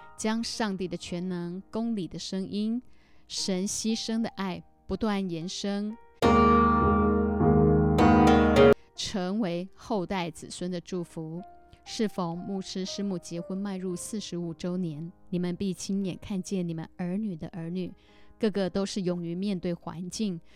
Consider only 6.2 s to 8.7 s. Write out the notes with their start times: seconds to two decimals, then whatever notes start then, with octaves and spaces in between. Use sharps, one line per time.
6.22 D#2 D#3 G#3 A#3
6.81 D#2 D#3 G#3
7.40 D#2 D#3 G#3
7.98 D#2 D#3 G#3 B3
8.27 D#3
8.56 C#3 A#3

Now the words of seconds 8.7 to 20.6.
成为后代子孙的祝福。适逢牧师师母结婚迈入四十五周年，你们必亲眼看见你们儿女的儿女，个个都是勇于面对环境，